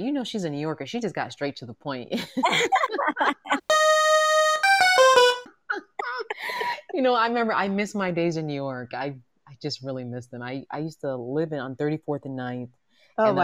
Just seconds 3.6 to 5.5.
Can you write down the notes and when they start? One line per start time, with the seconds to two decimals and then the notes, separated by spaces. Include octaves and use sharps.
3.70 D#5
4.63 G5
4.81 F#5
4.98 C5
5.16 B4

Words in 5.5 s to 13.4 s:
you know, I remember I miss my days in New York. I, I just really miss them. I, I used to live in on 34th and 9th. Oh, and wow.